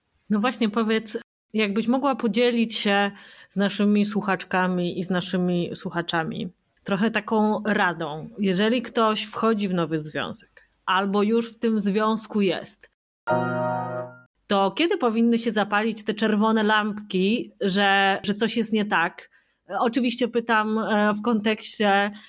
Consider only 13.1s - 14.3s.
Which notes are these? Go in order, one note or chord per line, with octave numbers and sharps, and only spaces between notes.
B2 F3 D#5 F#5 A#5 F6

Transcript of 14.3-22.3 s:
to kiedy powinny się zapalić te czerwone lampki, że, że coś jest nie tak, Oczywiście pytam e, w kontekście